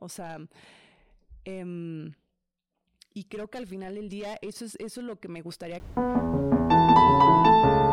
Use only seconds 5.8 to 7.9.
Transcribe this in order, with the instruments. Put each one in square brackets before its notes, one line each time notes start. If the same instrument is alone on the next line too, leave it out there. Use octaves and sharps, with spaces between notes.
[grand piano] B3
E2
C#3
E2
[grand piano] E3 [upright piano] A5
[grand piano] E2 [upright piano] A5
[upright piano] B5
[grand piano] C#3
[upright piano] B5
[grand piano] E3
[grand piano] A3 [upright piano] A5
[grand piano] C#2